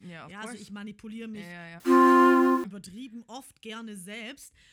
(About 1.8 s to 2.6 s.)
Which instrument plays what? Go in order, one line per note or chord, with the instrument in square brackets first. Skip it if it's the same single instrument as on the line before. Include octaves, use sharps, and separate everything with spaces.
[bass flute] C4 [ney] F4